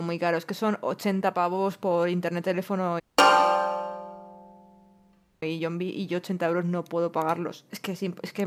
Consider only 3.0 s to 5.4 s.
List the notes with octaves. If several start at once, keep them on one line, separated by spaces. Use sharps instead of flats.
F3 G3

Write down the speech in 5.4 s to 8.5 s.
y B y yo 80 euros no puedo pagarlos, es que es, es